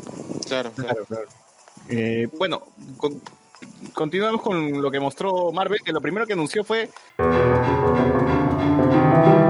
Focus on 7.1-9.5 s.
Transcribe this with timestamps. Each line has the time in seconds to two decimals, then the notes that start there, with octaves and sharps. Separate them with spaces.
7.19 E2
7.35 B2
7.51 F2
7.66 C#3
7.83 E2
7.99 C3
8.15 D#2
8.31 D3
8.46 F#2
8.63 D3
8.79 C3
8.94 D#3
9.11 E3
9.27 G3